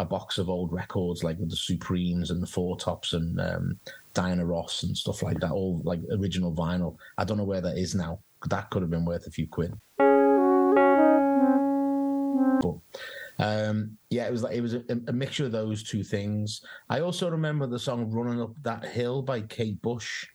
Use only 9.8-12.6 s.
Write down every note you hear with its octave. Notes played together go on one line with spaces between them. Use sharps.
C#4 G#4
F#4
G#4
C#4 F#4
D#4
C4
C4